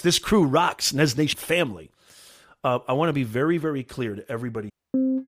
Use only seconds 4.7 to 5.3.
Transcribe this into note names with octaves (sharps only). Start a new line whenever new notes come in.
C4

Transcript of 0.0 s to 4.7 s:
this crew rocks, Nez Nation family. Uh, I want to be very, very clear to everybody